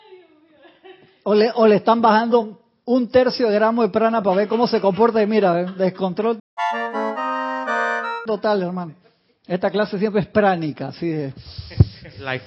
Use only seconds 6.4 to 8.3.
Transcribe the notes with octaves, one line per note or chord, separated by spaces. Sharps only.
F5 A5 B5 C#6
A#3 D5 A#5
A3 C#4 B5
C4 D#5 A#5
A#3 C5 D5 D#5 D6 F#6
A#4 E6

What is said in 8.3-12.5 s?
total, hermano. Esta clase siempre es pránica, así de... Life